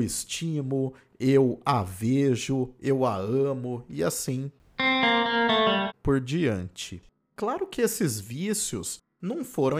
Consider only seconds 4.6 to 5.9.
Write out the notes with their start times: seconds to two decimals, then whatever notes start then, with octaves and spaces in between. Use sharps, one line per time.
4.80 C4
5.03 A#3
5.26 A#3
5.49 A3
5.67 G3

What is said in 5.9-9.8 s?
por diante. Claro que esses vícios não foram